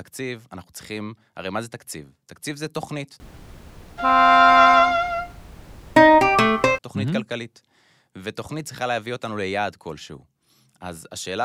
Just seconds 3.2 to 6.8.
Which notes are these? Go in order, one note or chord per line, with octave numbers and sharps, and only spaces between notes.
C4 F5
D#4
G4
A3
C5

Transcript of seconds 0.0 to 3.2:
תקציב, אנחנו צריכים, הרי מה זה תקציב? תקציב זה תוכנית,